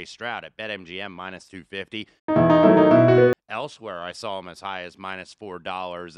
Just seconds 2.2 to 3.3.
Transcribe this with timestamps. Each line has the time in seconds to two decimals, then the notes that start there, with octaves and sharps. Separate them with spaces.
2.28 D#4
2.36 E2 E4
2.50 D#4
2.63 D#3 F#3 A3 E4
2.77 D#4
2.90 B2 E4
3.08 F#4
3.18 B3